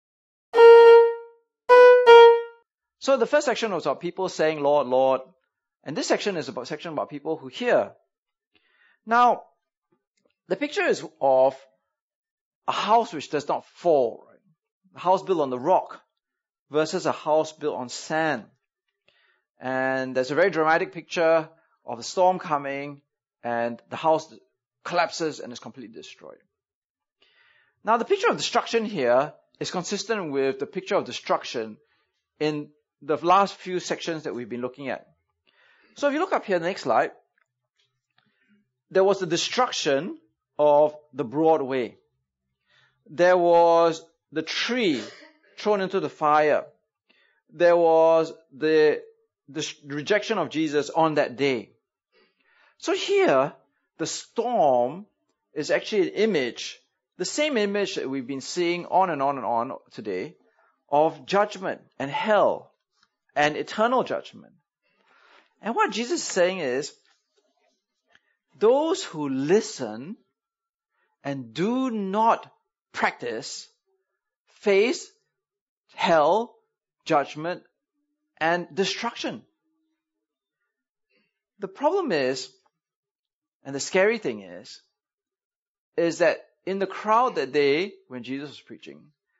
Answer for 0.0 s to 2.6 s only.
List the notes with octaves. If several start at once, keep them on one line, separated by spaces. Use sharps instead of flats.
A#4
B4
A#4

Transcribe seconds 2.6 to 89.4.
So the first section was about people saying, Lord, Lord. And this section is about section about people who hear. Now, the picture is of a house which does not fall, right? A house built on the rock versus a house built on sand. And there's a very dramatic picture of the storm coming and the house collapses and is completely destroyed. Now the picture of destruction here is consistent with the picture of destruction in the last few sections that we've been looking at. So if you look up here, the next slide, there was the destruction of the broad way. There was the tree thrown into the fire. There was the, the rejection of Jesus on that day. So here, the storm is actually an image, the same image that we've been seeing on and on and on today of judgment and hell and eternal judgment. And what Jesus is saying is, those who listen and do not practice face hell, judgment, and destruction. The problem is, and the scary thing is, is that in the crowd that day, when Jesus was preaching,